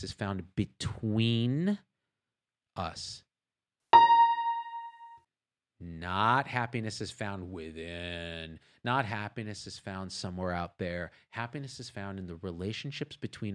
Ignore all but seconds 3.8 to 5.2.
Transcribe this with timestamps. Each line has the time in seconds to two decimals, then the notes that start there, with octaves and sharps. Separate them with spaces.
3.93 A#5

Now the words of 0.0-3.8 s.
is found between us.